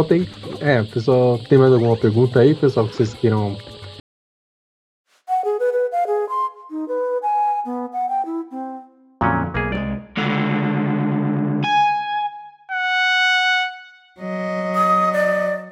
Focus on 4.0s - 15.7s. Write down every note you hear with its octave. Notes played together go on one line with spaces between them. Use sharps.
F#5
G#4
B4
B4
F5
G#4
C6
D#4
B4
G#5
B3
F#5
G5
E4
C4
F2 A#2 D3 F#3 C#4
B1 A#3 G#4
C2 F#3 G#3 D5
C#2 D3
G#5
F#5
F#3 D#5
D#6
D5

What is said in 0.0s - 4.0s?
tem. É, o pessoal tem mais alguma pergunta aí, pessoal, que vocês queiram